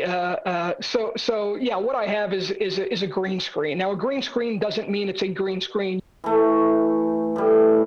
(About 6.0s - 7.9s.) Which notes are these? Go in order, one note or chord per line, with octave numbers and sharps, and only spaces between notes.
E3 A3
A2 G3